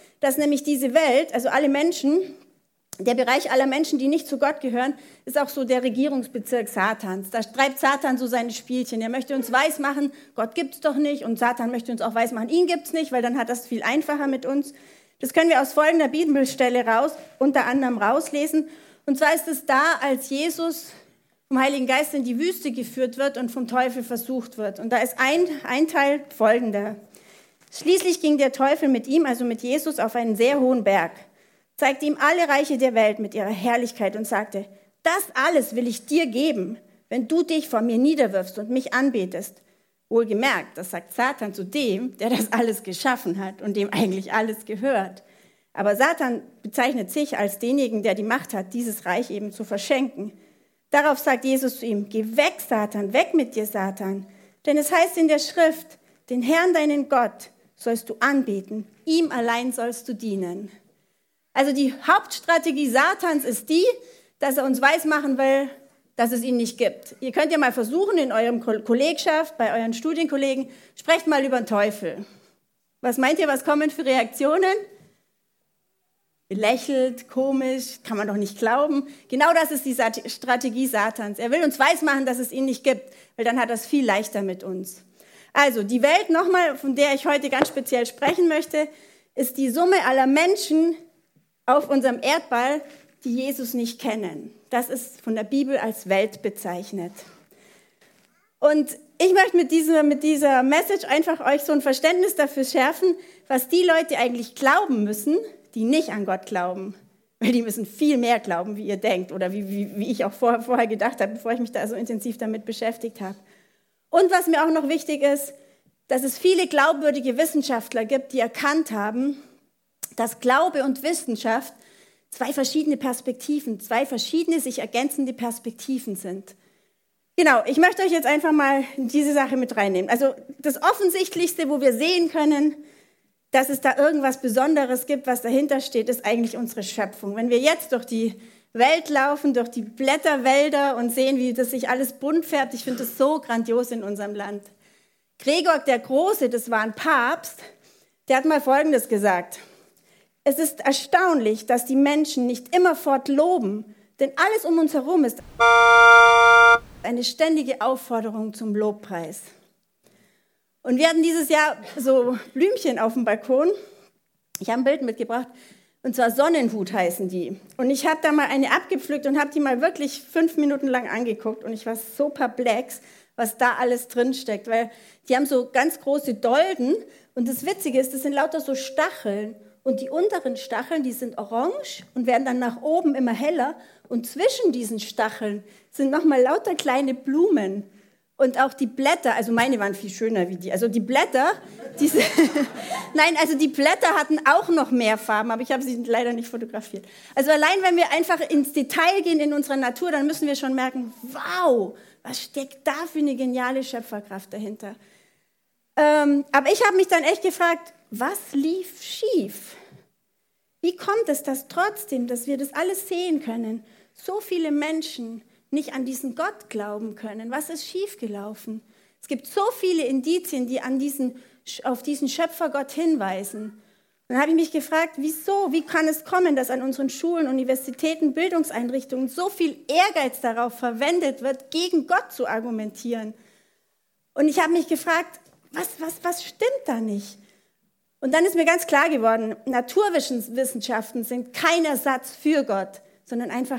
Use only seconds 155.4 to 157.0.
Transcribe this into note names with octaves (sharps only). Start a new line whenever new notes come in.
A#4 F5 D6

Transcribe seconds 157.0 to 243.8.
eine ständige Aufforderung zum Lobpreis. Und wir hatten dieses Jahr so Blümchen auf dem Balkon. Ich habe ein Bild mitgebracht. Und zwar Sonnenhut heißen die. Und ich habe da mal eine abgepflückt und habe die mal wirklich fünf Minuten lang angeguckt. Und ich war so perplex, was da alles drinsteckt. Weil die haben so ganz große Dolden. Und das Witzige ist, das sind lauter so Stacheln. Und die unteren Stacheln, die sind orange und werden dann nach oben immer heller. Und zwischen diesen Stacheln sind nochmal lauter kleine Blumen. Und auch die Blätter, also meine waren viel schöner wie die. Also die Blätter, diese, nein, also die Blätter hatten auch noch mehr Farben, aber ich habe sie leider nicht fotografiert. Also allein wenn wir einfach ins Detail gehen in unserer Natur, dann müssen wir schon merken, wow, was steckt da für eine geniale Schöpferkraft dahinter. Ähm, aber ich habe mich dann echt gefragt, was lief schief? Wie kommt es, dass trotzdem, dass wir das alles sehen können, so viele Menschen nicht an diesen Gott glauben können? Was ist schiefgelaufen? Es gibt so viele Indizien, die an diesen, auf diesen Schöpfergott hinweisen. Dann habe ich mich gefragt, wieso, wie kann es kommen, dass an unseren Schulen, Universitäten, Bildungseinrichtungen so viel Ehrgeiz darauf verwendet wird, gegen Gott zu argumentieren? Und ich habe mich gefragt, was, was, was stimmt da nicht? Und dann ist mir ganz klar geworden, Naturwissenschaften sind kein Ersatz für Gott, sondern einfach